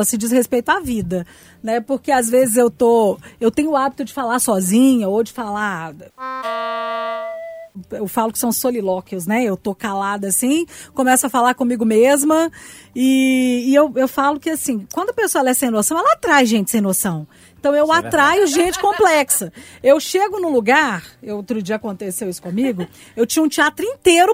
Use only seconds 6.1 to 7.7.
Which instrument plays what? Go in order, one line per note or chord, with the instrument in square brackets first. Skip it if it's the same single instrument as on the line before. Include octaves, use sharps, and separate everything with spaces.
[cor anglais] C4
[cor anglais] A#3 [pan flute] E5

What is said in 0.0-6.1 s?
se diz respeito à vida. Né? Porque às vezes eu tô. Eu tenho o hábito de falar sozinha, ou de falar.